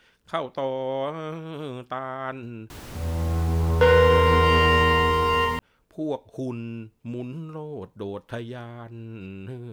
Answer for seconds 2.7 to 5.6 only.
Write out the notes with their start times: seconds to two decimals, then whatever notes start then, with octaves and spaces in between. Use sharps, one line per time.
2.91 E2
3.81 A#4 B4 A#5 C6